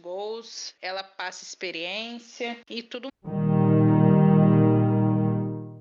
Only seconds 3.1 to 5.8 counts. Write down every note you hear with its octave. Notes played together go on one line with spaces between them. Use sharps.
A#2 D#3 G3